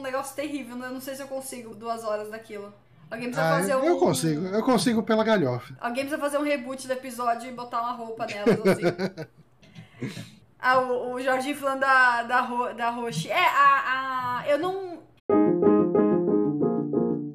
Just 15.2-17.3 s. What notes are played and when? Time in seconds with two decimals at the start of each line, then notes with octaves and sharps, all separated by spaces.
15.29 G#3 D#4 G#4
15.46 F3
15.62 G#3 D#4 G#4
15.79 F3
15.95 G#3 D#4 G#4
16.11 F3
16.27 G#3 D#4 G#4
16.45 D3
16.60 F3 A#3 F4 G#4
16.77 D3
16.93 F3 A#3 F4 G#4
17.10 D3